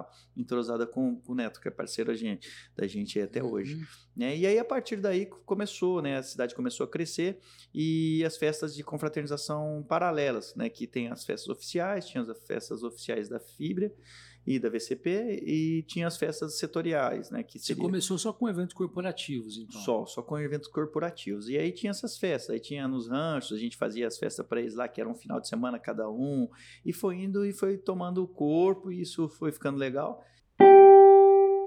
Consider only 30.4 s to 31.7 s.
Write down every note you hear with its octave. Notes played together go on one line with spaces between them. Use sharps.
G4